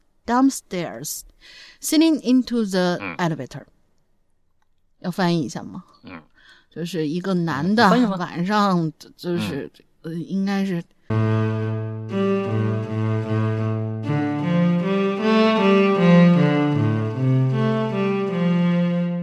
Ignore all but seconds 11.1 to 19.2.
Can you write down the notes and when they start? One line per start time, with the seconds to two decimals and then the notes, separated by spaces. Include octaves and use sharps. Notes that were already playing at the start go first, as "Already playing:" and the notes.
Already playing: A2
12.10 G3
12.49 A2
12.88 A2
13.27 A2
14.05 D3
14.44 F3
14.84 G3
15.21 A3
15.60 G3
15.99 F3
16.38 D3
16.77 A2
17.16 C3
17.55 A3
17.94 G3
18.32 F3